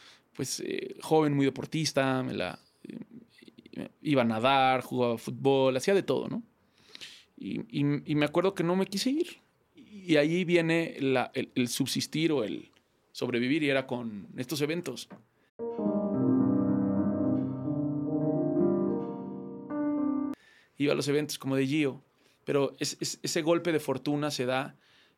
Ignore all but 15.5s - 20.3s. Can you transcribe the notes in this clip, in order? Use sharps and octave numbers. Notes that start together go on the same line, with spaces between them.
A#3
G#3
G3
C3
A#2
C3
G2
G2
G#2
G2
G#2
C3
D3
D#3
D3
D#3
F3
F3
G3
A#3
D4
C4